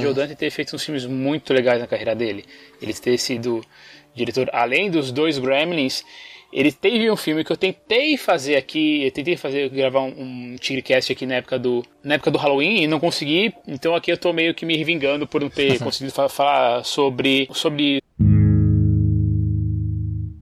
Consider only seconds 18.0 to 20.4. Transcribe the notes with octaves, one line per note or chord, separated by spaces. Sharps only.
D#2 G#2